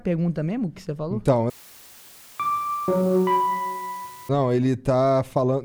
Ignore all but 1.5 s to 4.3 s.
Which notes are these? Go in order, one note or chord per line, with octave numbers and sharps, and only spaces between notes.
D6
F#3
B5